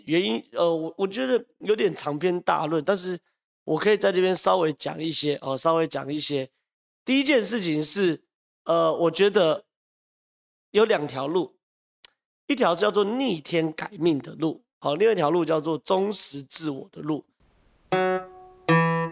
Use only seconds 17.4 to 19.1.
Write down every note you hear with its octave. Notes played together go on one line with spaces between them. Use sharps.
F#3
E3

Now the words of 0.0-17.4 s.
原因呃，我我觉得有点长篇大论，但是我可以在这边稍微讲一些哦，稍微讲一些。第一件事情是。呃，我觉得有两条路，一条叫做逆天改命的路，好，另外一条路叫做忠实自我的路。